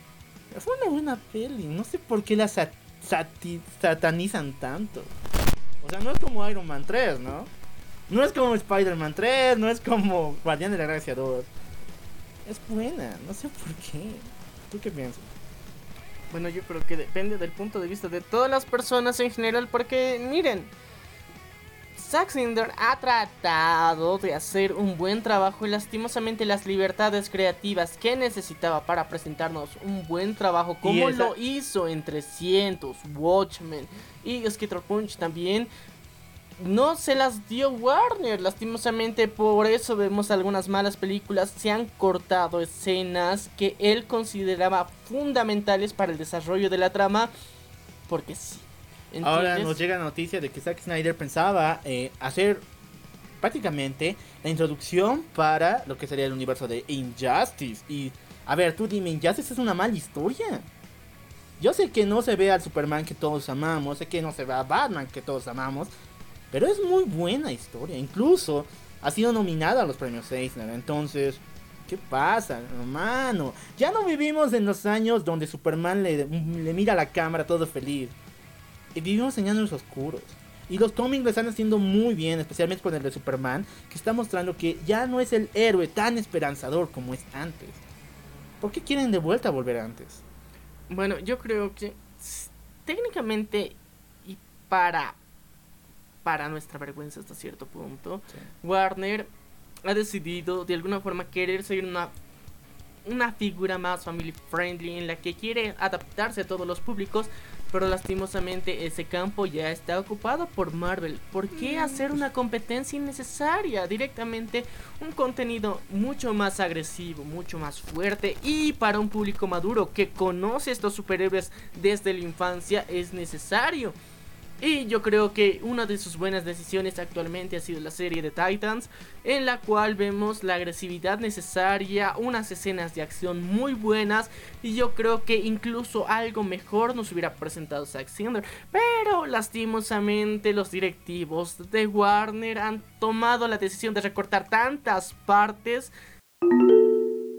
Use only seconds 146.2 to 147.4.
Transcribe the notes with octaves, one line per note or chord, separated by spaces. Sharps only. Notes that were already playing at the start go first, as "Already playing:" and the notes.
F4
B3
F#4
A4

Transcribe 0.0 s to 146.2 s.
Fue una buena peli. No sé por qué la sat- satanizan tanto. O sea, no es como Iron Man 3, ¿no? No es como Spider-Man 3. No es como Guardián de la Galaxia 2. Es buena. No sé por qué. ¿Tú qué piensas? Bueno, yo creo que depende del punto de vista de todas las personas en general, porque miren, Zack Snyder ha tratado de hacer un buen trabajo y lastimosamente las libertades creativas que necesitaba para presentarnos un buen trabajo, como lo hizo en 300, Watchmen y Skitter Punch también, no se las dio Warner, lastimosamente por eso vemos algunas malas películas, se han cortado escenas que él consideraba fundamentales para el desarrollo de la trama, porque sí. Ahora nos llega la noticia de que Zack Snyder pensaba eh, hacer prácticamente la introducción para lo que sería el universo de Injustice. Y, a ver, tú dime, Injustice es una mala historia. Yo sé que no se ve al Superman que todos amamos, sé que no se ve a Batman que todos amamos, pero es muy buena historia. Incluso ha sido nominada a los premios Eisner. Entonces, ¿qué pasa, hermano? Ya no vivimos en los años donde Superman le, le mira a la cámara todo feliz. Vivimos en años oscuros. Y los cómics lo están haciendo muy bien, especialmente con el de Superman, que está mostrando que ya no es el héroe tan esperanzador como es antes. ¿Por qué quieren de vuelta volver antes? Bueno, yo creo que técnicamente y para para nuestra vergüenza hasta cierto punto, Warner ha decidido de alguna forma querer ser una una figura más family friendly en la que quiere adaptarse a todos los públicos, pero lastimosamente ese campo ya está ocupado por Marvel. ¿Por qué mm. hacer una competencia innecesaria? Directamente un contenido mucho más agresivo, mucho más fuerte y para un público maduro que conoce estos superhéroes desde la infancia es necesario. Y yo creo que una de sus buenas decisiones actualmente ha sido la serie de Titans, en la cual vemos la agresividad necesaria, unas escenas de acción muy buenas, y yo creo que incluso algo mejor nos hubiera presentado Zack Snyder. Pero lastimosamente los directivos de Warner han tomado la decisión de recortar tantas partes